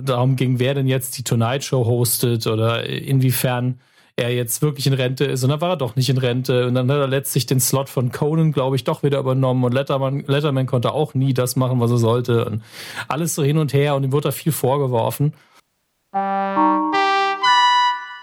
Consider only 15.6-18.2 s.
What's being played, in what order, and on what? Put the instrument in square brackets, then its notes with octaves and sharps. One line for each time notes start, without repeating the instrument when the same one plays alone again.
[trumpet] G3 [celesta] G5
[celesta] D#4 A#5 C#6
[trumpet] G4 [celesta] B6
[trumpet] B5 [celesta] D6 F#6 A6